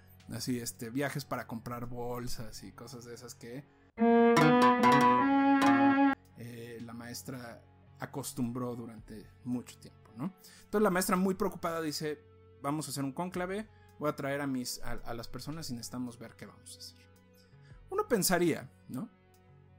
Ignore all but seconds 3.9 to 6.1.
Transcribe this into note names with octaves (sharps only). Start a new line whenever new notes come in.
A#3
E3
D#3 B3
B2
B2 B3
C#3
B2
C#4
G#2
A#2